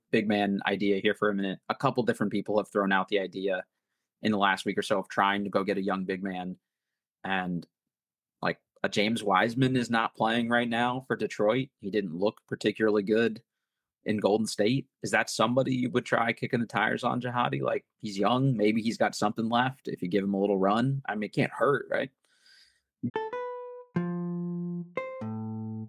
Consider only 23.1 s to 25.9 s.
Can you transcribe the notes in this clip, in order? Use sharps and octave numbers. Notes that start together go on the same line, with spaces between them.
A4
B4
F3
C5
A2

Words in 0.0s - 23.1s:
big man idea here for a minute. A couple different people have thrown out the idea in the last week or so of trying to go get a young big man. And like a James Wiseman is not playing right now for Detroit. He didn't look particularly good in Golden State. Is that somebody you would try kicking the tires on Jahadi? Like he's young, maybe he's got something left. If you give him a little run, I mean, it can't hurt, right? You